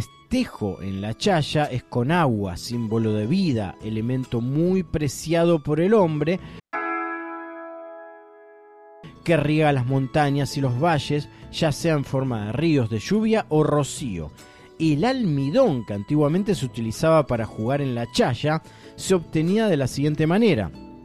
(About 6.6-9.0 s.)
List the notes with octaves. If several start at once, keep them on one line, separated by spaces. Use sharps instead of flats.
E4 G#4 F#5